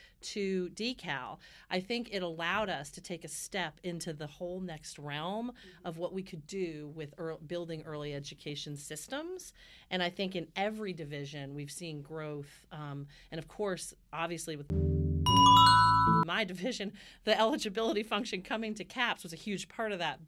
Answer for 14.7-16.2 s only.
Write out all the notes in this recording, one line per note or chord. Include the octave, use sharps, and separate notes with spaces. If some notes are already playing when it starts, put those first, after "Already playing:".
Already playing: E2 D3 G3
A1 A2 F#3 C#4 B5
B5
D6
E6
F#6
E3 A3